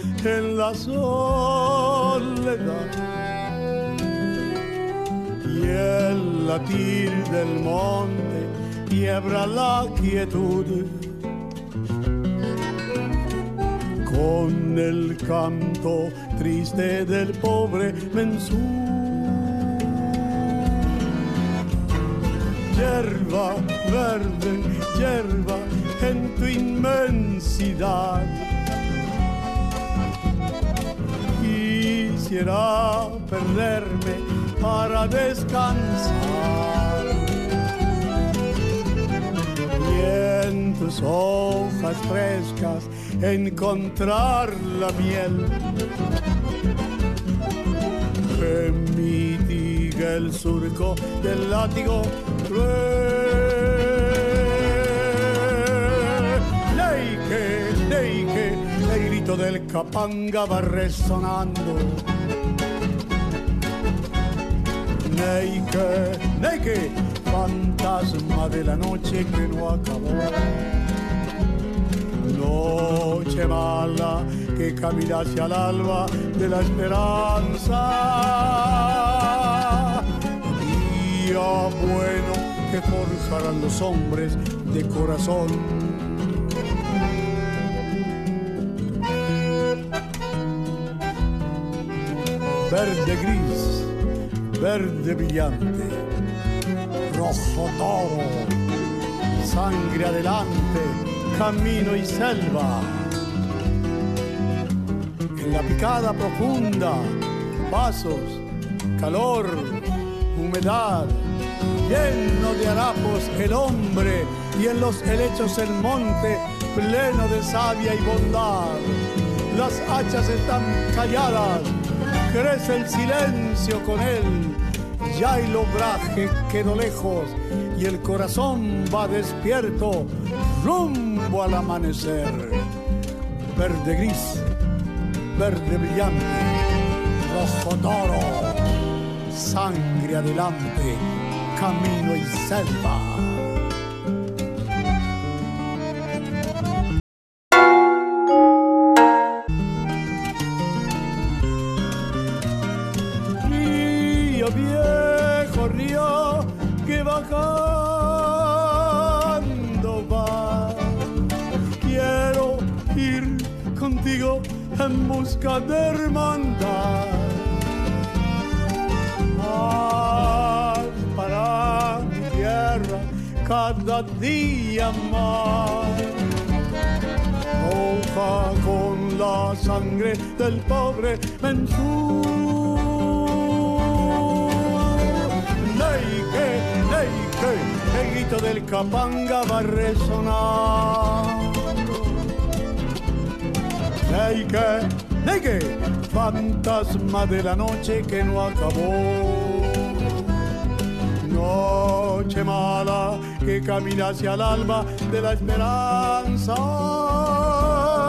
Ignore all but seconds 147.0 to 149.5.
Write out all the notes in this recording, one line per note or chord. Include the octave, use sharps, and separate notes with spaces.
B3 F4 F#4 F5 G#5
D#4 C#5 G#5
A#3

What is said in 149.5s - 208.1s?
Río viejo, río que bajando va. Quiero ir contigo en busca de hermandad. Más para mi tierra cada día más. Hoja con la sangre del pobre Mensú. Neike, Neike, el grito del capanga va a resonar. Neike, Neike, fantasma de la noche que no acabó noche mala que camina hacia el alba de la esperanza.